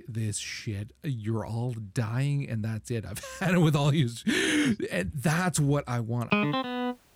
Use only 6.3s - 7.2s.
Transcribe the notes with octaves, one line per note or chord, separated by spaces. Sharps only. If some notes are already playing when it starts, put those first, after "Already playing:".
G#3
D3
C4
B3